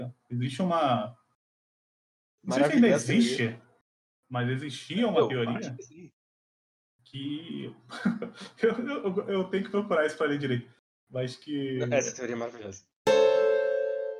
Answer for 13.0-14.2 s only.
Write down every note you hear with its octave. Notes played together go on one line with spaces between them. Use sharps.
A4 C5 C#5 F5